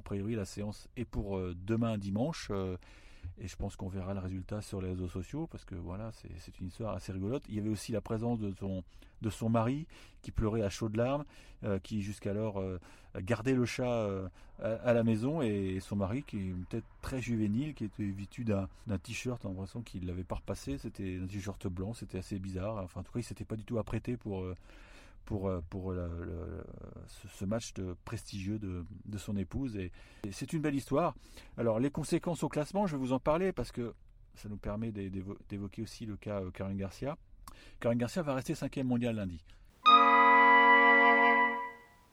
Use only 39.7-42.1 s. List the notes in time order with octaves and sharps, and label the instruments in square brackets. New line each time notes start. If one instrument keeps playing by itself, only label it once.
[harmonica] A#3 C#4 [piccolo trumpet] B5 [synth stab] D#6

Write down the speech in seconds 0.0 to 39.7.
priori la séance est pour demain dimanche. Et je pense qu'on verra le résultat sur les réseaux sociaux parce que voilà, c'est une histoire assez rigolote. Il y avait aussi la présence de son, de son mari qui pleurait à chaudes larmes, euh, qui jusqu'alors euh, gardait le chat euh, à, la maison et son mari qui est peut-être très juvénile, qui était vêtu d'un t-shirt, en l'impression qu'il l'avait pas repassé. C'était un t-shirt blanc, c'était assez bizarre. Enfin, en tout cas, il s'était pas du tout apprêté pour pour, euh, pour ce, match prestigieux de, de, son épouse. Et, c'est une belle histoire. Alors, les conséquences au classement, je vais vous en parler parce que ça nous permet d'évoquer aussi le cas euh, Karen Garcia. Karen Garcia va rester cinquième mondial lundi